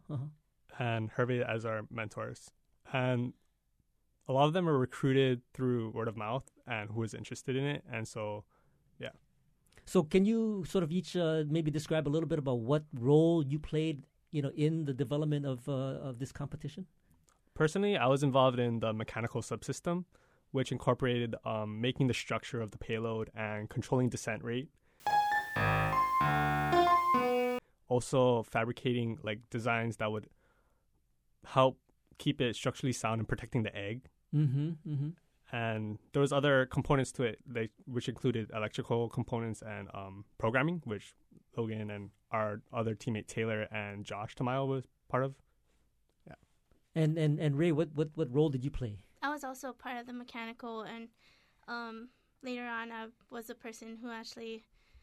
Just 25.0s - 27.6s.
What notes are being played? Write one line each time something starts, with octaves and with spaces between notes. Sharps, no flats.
G#5
A6
G#1
C6
D2
F4
C6
B3